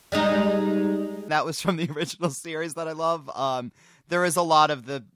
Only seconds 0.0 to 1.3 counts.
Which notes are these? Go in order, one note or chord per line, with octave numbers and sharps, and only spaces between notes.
G3 G#3 D#4